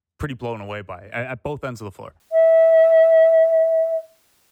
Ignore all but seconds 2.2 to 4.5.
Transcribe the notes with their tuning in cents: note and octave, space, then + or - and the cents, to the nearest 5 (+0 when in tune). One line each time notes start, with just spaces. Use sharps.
E5 -20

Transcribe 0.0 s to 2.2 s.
pretty blown away by at, at both ends of the floor.